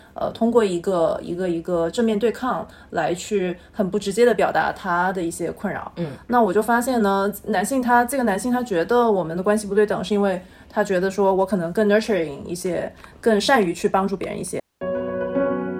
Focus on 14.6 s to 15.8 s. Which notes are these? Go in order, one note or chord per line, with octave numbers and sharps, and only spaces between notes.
F#3 B3 F#4 C#5
B4
C#5
B4
F#3 B3 C#4 F#4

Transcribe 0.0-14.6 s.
呃通过一个一个一个正面对抗来去很不直接的表达他的一些困扰。嗯。那我就发现呢，男性他这个男性他觉得我们的关系不对等，是因为。他觉得说，我可能更 nurturing 一些，更善于去帮助别人一些。